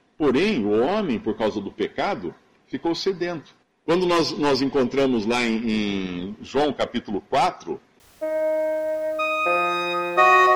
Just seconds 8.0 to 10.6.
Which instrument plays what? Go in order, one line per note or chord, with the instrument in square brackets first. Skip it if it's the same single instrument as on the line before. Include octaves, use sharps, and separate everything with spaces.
[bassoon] D#4
[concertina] D#6
[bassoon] F3
[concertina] F#4 D#5 D#6